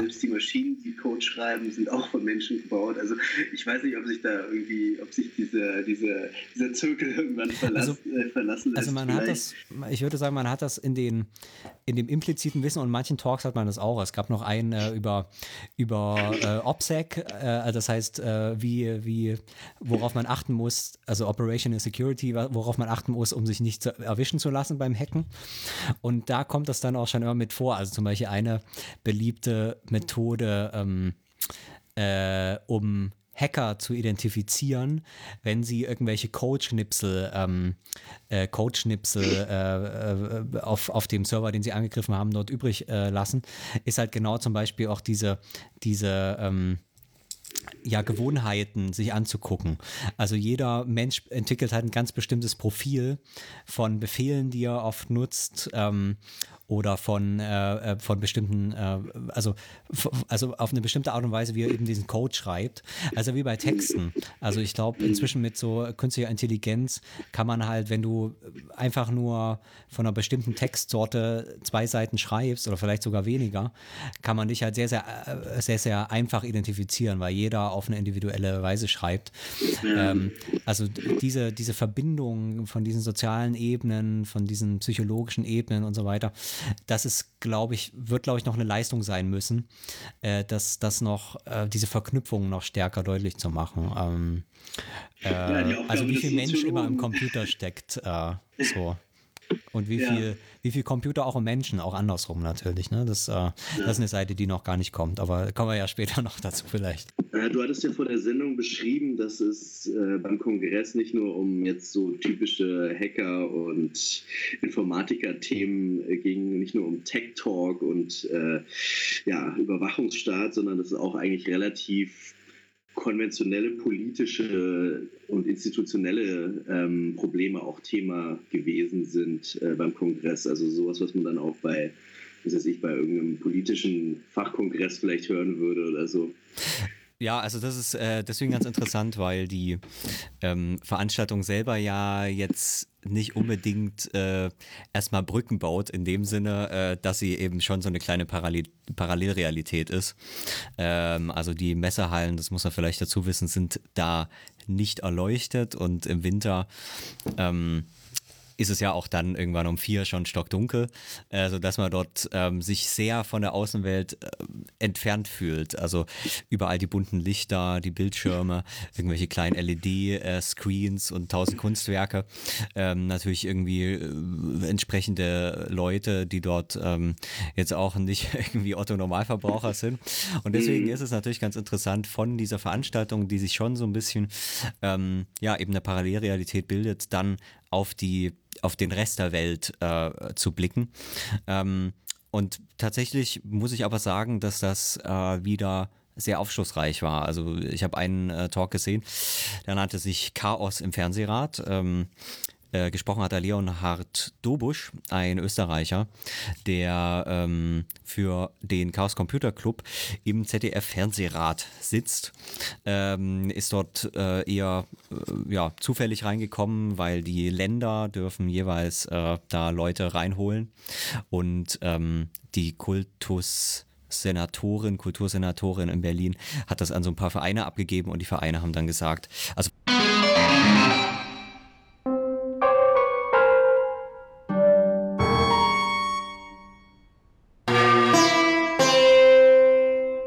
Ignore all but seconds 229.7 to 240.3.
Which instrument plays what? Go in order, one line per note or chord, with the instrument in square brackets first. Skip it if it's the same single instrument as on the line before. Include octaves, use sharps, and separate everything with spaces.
[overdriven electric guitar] B3
G#3
D5
F2
C#3
G#2
C3
G5
[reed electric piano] C4
C5 C#5 G5 D6
B4 C#6
A#4 C5 G#5 B5 F6
[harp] G3 D4
[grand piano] E1 D#2 [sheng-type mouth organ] C#6
[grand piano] A#5
[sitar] A#2
E4
C4